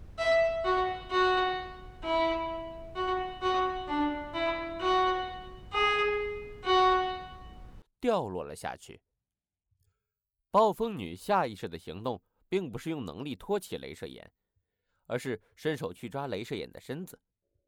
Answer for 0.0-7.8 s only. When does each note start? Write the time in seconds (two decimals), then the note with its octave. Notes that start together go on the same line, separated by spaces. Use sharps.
0.18 E5
0.65 F#4
1.11 F#4
2.03 E4
2.96 F#4
3.42 F#4
3.88 D4
4.34 E4
4.80 F#4
5.72 G#4
6.64 F#4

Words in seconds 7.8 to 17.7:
掉落了下去。暴风女下意识的行动，并不是用能力托起镭射眼，而是伸手去抓镭射眼的身子。